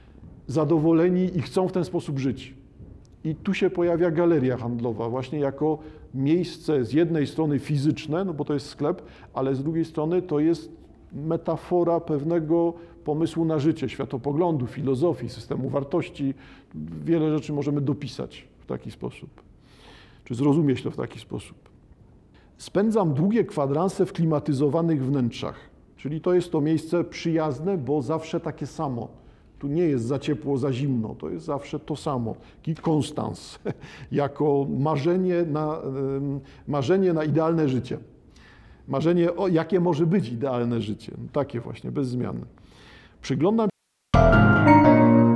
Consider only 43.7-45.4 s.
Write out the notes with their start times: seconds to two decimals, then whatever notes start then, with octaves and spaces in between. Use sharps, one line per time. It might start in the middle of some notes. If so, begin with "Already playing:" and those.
44.14 E1 E5 F5 D6
44.32 G#2 C3 F3 F6
44.53 G#2 D#3
44.66 D4 A#5 C#7
44.84 A#2 D4 C#5 D#5